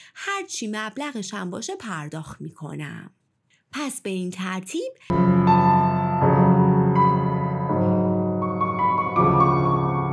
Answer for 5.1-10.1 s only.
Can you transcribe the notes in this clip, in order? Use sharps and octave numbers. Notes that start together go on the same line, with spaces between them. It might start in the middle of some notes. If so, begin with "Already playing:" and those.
Already playing: F#2 C#3 F3 B5
A5
F2 C#3 F#3
B5
G#2 F#3
C#6
C#6
B5
C#6
D2 C#3 F3 D6
C#6
C#6